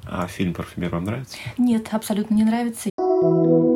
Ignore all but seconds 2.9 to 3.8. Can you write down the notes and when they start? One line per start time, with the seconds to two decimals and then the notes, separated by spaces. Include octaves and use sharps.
2.98 E4 F#4
3.22 E3
3.45 B3